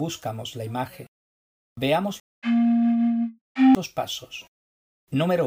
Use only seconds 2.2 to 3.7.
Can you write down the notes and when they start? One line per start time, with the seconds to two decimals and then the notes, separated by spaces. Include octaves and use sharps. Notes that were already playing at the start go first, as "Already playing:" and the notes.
2.44 A#3
3.57 C4